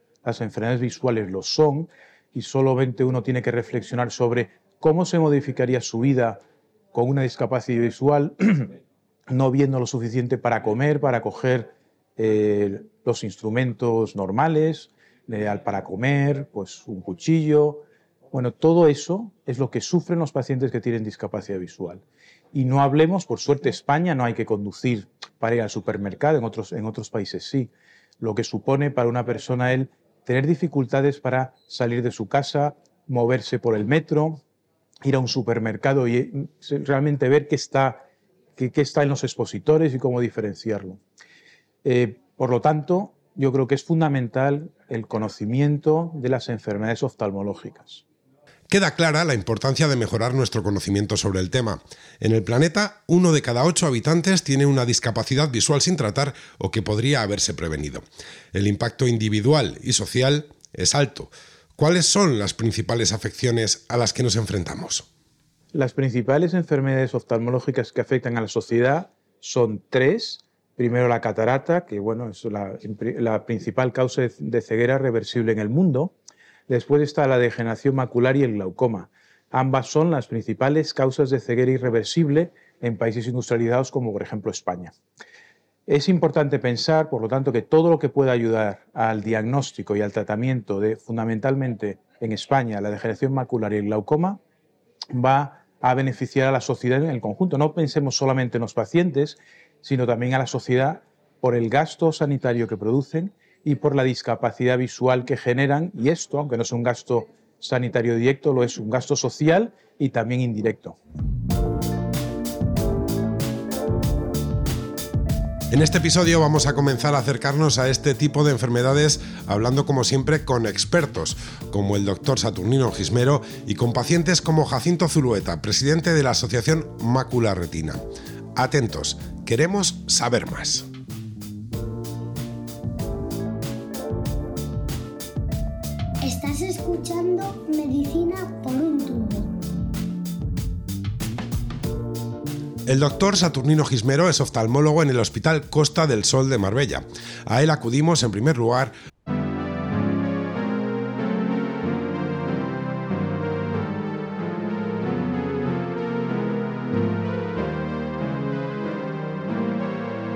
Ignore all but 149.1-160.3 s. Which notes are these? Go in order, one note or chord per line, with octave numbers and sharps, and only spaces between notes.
F2 D3 G3 B3 E5
D5
G#2 F3 G#3 C#4
C#5
B2 G#3 C4 A#4
C#3 F#3 A3 C4 A4
A#4
F#2 D3 F3 A#3
C5
C3 E3 G3 C4 C5
G2 D#3 F#3 A#3
A#4
G#2 D#3 G3 A4
A4
A2 F3 G#3 A4
A#4
F2 C#3 F#3 B3 A4
G#4
C3 F3 A#3 A4
A#4
C3 E3 G#3 B3
G#2 F3 A3 A#4
B4
D#2 D#3 G3 A#3 C5
C5
C#3 E3 G#3
B4
F#2 D#3 G3 C5
A2 E3 G3 A#3
C#5